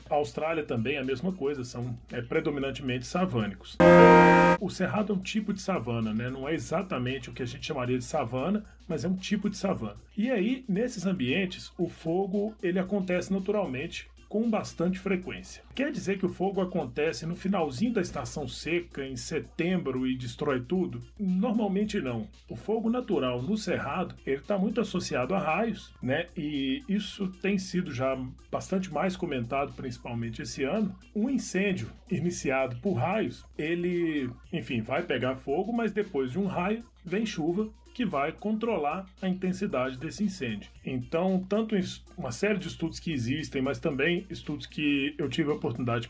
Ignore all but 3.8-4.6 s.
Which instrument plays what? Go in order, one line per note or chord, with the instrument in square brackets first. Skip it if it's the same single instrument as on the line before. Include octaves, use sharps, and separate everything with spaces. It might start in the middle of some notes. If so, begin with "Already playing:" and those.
Already playing: [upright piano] F2 F3 D#4 [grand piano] C5
[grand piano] A#4